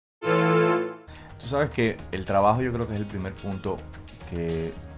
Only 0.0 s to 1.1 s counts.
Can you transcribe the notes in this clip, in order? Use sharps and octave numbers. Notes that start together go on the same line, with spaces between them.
A2 E3 F4 A4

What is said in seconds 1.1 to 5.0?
Tú sabes que el trabajo yo creo que es el primer punto que